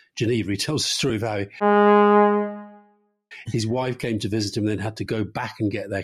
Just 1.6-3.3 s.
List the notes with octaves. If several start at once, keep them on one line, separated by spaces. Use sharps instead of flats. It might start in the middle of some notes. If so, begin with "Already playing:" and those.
Already playing: G#3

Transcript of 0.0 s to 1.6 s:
Geneva. He tells the story of how